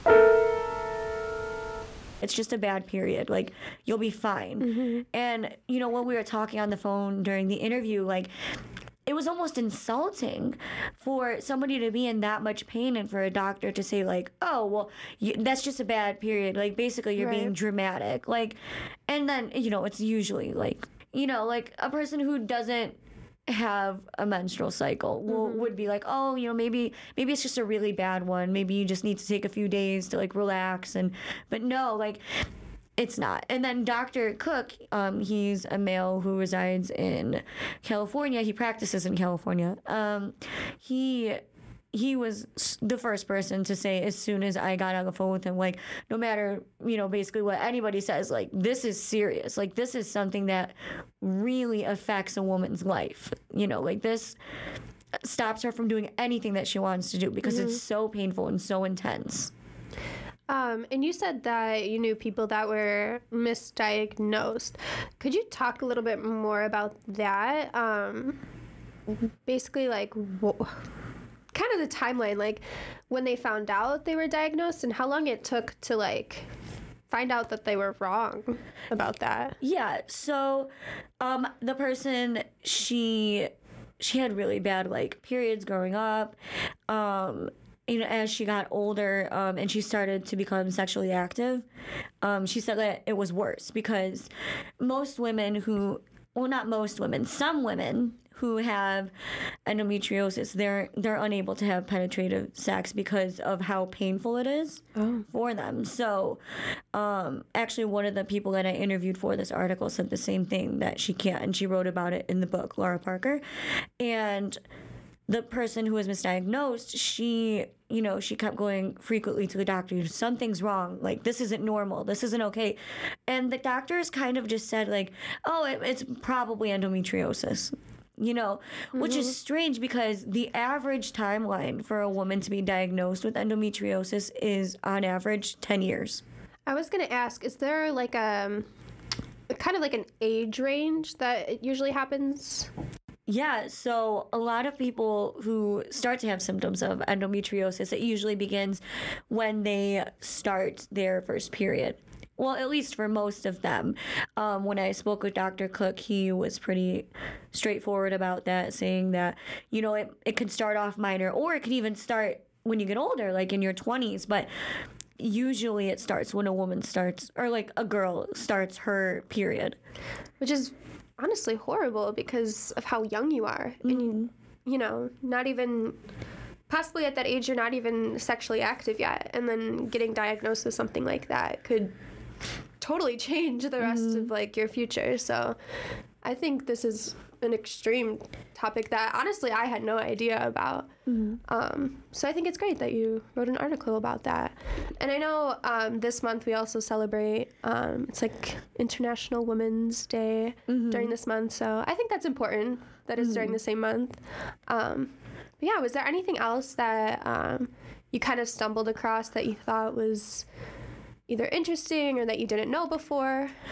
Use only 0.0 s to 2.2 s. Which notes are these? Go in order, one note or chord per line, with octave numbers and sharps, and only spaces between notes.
A4 A#4 E5